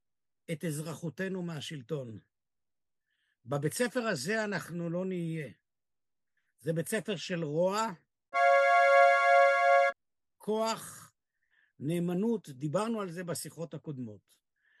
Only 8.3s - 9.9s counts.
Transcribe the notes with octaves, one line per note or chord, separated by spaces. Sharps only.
C#5 F5